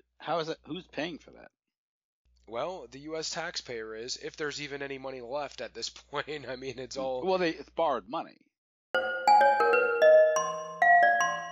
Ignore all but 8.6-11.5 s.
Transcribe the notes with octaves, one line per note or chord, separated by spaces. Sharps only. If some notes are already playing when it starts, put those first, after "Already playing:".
C5
G#5
C#5
A#4
B4
D#5
C6
F5
D5
C6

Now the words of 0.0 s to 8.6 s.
how is that who's paying for that? Well, the U.S. taxpayer is, if there's even any money left at this point. I mean, it's all. Well, they it's borrowed money.